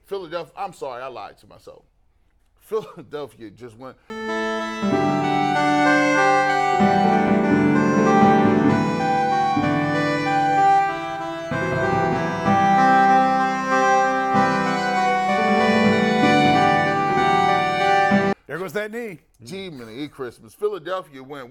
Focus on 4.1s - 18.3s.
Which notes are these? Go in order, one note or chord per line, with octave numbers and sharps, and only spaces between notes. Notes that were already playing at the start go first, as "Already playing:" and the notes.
Already playing: A3 A4
E4
E5
G3
D3 F#3 G4
F#5
D4
C5
G4
F#5
F#3
E3 G3 G4
F#3 A3
D4
E3 G3
D4
D3 F#3
F#3 A3 C5
G3
F#3 A3
G4
F#3
E3 G3
D4
D3 F#3
D3
E3 B4
G5
F#4
D3
E3 D5
B4
G5
G4
E4
E4
E3 C5
F#3
E3
F#3 G4
E3
F#3
E3 E4
E3 G3 G4
C4
C4
C5
G4
C4
E3 G3 B4
F#5
F#4
G3 D5
A3
G3
A3 B4
G3
A3
E3 G3
F#5
D3 F#3 D5
F#3
E3
D3 G4
G4
F#3
E3 F#5
D5
G4
E3 G3 G4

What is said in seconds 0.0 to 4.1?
Philadelphia. I'm sorry, I lied to myself. Philadelphia just went.